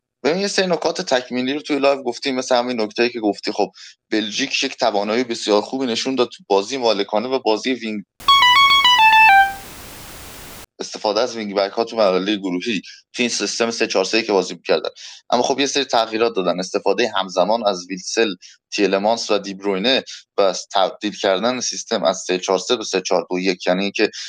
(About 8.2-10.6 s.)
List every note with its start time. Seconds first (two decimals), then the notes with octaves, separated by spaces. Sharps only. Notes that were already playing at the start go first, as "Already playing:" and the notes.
8.28 C#6
8.42 B5
8.56 C#6
8.70 C#6
8.84 B5
8.99 A5
9.12 A5
9.29 G5